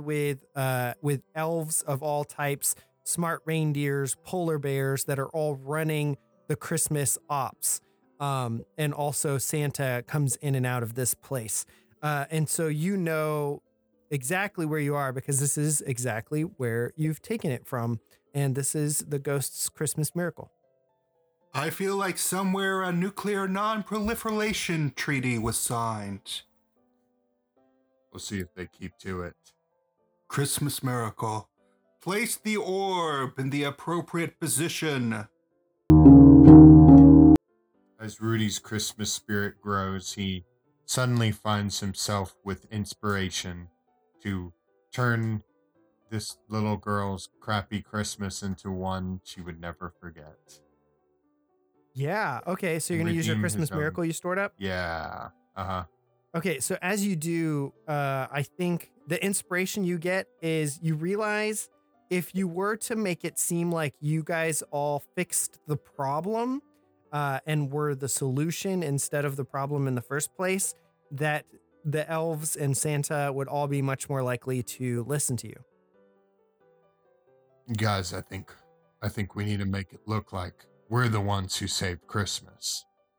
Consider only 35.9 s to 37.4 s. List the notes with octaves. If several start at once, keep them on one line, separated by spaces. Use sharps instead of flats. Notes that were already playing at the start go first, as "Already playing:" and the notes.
Already playing: D#2
C#3
D#2
C#4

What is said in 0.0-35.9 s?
with uh, with elves of all types, smart reindeers, polar bears that are all running the Christmas ops. Um, and also Santa comes in and out of this place. Uh, and so you know exactly where you are because this is exactly where you've taken it from. And this is the ghost's Christmas miracle. I feel like somewhere a nuclear non proliferation treaty was signed. We'll see if they keep to it. Christmas miracle. Place the orb in the appropriate position.